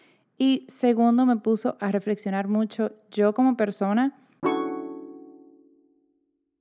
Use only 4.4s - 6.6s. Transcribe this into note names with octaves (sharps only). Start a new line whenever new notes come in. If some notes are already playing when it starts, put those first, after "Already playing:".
C#4 D4 E4 F#4 A4 C#6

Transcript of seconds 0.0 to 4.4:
Y segundo, me puso a reflexionar mucho yo como persona